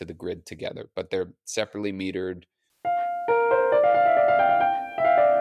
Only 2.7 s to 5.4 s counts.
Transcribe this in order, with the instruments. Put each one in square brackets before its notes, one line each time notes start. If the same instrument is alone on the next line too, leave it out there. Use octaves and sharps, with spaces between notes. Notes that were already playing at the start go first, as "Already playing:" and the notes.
[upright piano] F5
A#4
C5
D5
F5
F5
E5
D5
F5
G5
F5
G5
E5
F5
D5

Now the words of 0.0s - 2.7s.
to the grid together. But they're separately metered,